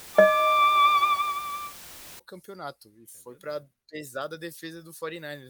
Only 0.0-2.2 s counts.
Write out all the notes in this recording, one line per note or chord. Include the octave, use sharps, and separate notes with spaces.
D#5 D6